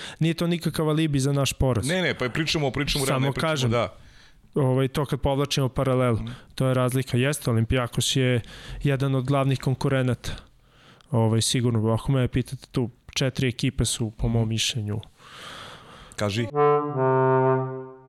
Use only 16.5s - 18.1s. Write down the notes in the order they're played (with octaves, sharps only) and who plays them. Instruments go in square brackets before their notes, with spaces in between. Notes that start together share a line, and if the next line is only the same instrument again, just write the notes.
[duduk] D3
C3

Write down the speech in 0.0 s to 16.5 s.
Nije to nikakav alibi za naš poraz. Ne, ne, pa pričamo, pričamo, Samo realno, pričamo, kažem, da ovaj, to kad povlačimo paralelu, mm. to je razlika. Jeste, Olimpijakos je jedan od glavnih konkurenata Ovaj, sigurno, ako me pitate tu, četiri ekipe su po mom mišljenju. Kaži.